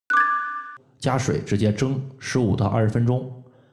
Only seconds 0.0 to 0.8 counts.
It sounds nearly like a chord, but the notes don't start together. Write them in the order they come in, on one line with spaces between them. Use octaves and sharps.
F#6 D6 G#6 A6